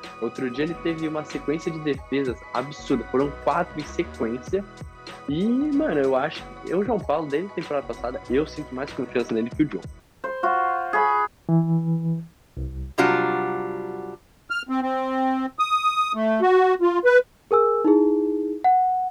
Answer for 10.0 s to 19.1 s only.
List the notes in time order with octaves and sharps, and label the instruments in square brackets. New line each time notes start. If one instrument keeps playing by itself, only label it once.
[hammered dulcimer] C5
F4 F#4
G#4 B5
[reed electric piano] E3
C2
[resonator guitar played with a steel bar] C3 F#3 G3 D4 F4 F#4
[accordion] F6
C4
C4
D#6
A3
F#4
F4
B4
[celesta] G#4 A#4 G#5 E6
D#4 E4 G#4
F#5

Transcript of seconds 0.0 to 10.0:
Outro dia ele teve uma sequência de defesas absurda, foram quatro em sequência. E, mano, eu acho que o João Paulo, desde a temporada passada, eu sinto mais confiança nele que o John.